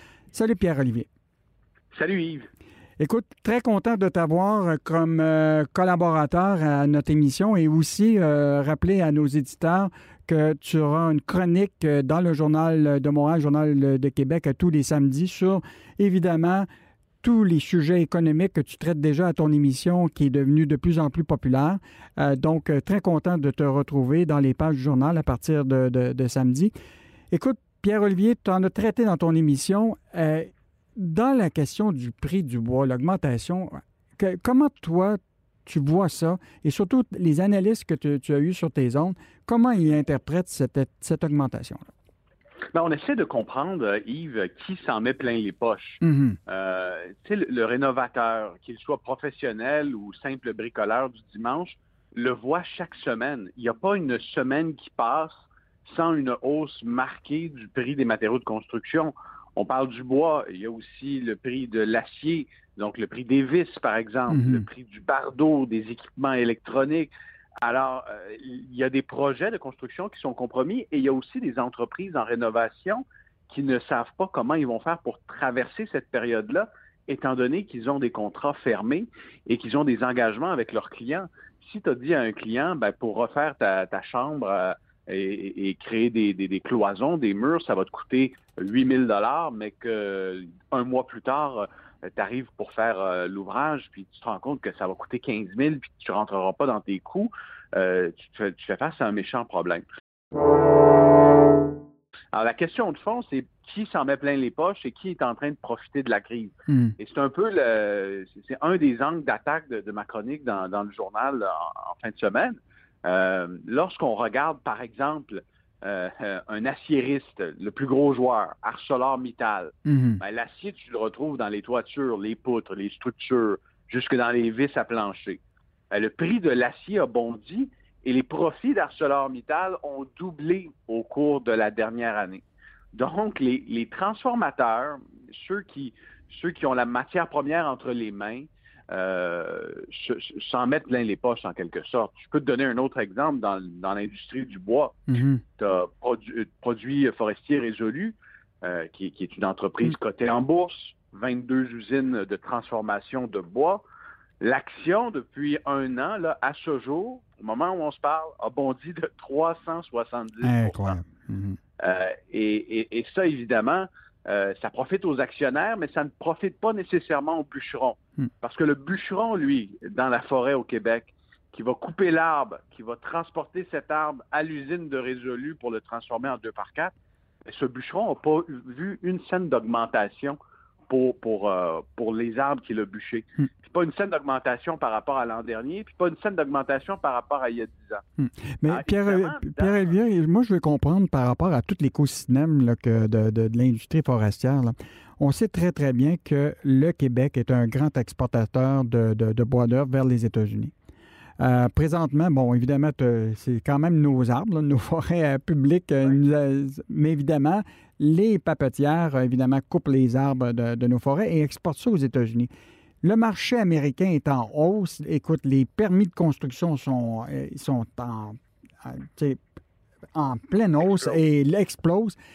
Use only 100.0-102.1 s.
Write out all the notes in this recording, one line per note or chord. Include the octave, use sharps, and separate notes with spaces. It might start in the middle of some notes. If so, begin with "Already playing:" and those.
E2 D3